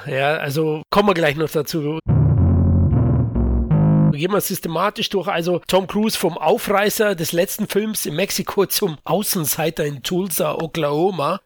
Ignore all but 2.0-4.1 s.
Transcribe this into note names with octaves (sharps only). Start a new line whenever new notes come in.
E2 G2 A#2 D3
F2 C#3
D#2 A#2 C#3 B3
B1 A#3
D#3 G#3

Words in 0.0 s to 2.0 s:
Ja, also kommen wir gleich noch dazu.